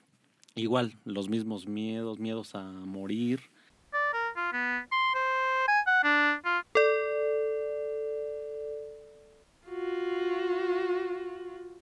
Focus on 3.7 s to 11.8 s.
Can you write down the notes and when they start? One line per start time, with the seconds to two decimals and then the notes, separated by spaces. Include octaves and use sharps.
3.93 D5
4.13 A#4
4.36 F4
4.53 B3
4.92 C6
5.15 C5
5.68 G#5
5.87 F#5
6.04 D4
6.45 F4
6.75 A4 D5
9.68 F4 F#4